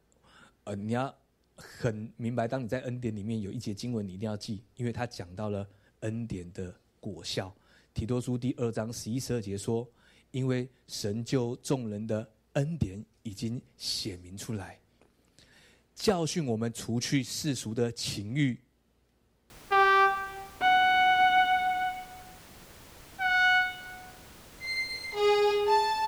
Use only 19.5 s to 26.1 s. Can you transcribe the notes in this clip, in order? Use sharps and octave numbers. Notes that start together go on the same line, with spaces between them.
G4
F#5
F#5
C7
G#4
A5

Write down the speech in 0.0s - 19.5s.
呃，你要很明白，当你在恩典里面有一节经文，你一定要记，因为他讲到了恩典的果效。提多书第二章十一十二节说：“因为神救众人的恩典已经显明出来，教训我们除去世俗的情欲，